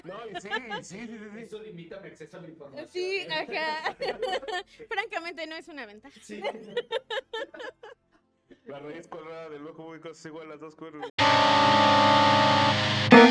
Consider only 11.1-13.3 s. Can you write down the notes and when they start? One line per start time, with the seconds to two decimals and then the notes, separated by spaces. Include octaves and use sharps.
11.19 G#2 C3 C#4 D4 D#5
13.12 A#3 B3 D#4 E5 F#5 G5 A5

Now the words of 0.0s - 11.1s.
No, sí, sí, sí, sí, sí. limita mi acceso a la información. Sí, ajá. Francamente, no es una ventaja. Sí. La raíz cuadrada del ojo muy cosas igual las dos cuerdas.